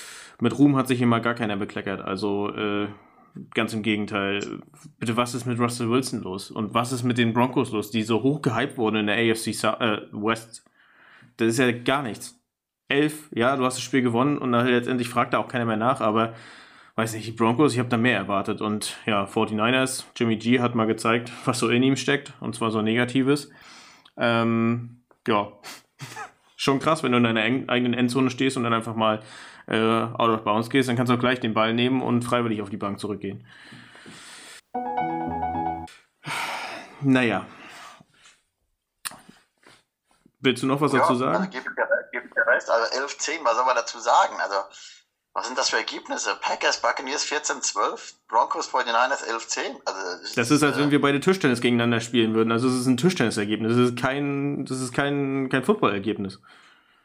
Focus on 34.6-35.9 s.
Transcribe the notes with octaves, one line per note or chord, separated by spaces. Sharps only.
B3 F#5
G#5
E3 F#5
G#5
F#5
E2 G#5
F#5
E2 G#5
F#5